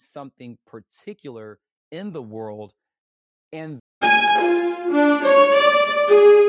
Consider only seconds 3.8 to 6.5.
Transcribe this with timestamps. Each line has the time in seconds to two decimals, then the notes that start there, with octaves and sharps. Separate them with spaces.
4.03 G#5
4.41 F4
4.92 D4
5.24 C#5
5.57 D5
6.07 G#4